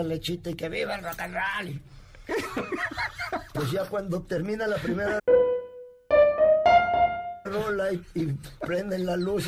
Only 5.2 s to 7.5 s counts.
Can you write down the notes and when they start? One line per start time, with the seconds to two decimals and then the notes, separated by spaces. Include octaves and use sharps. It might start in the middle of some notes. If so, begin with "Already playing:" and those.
5.28 B4
6.11 D5
6.38 D#5
6.66 F5
6.94 F5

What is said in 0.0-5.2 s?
lechita y que viva el rock and roll. Pues ya cuando termina la primera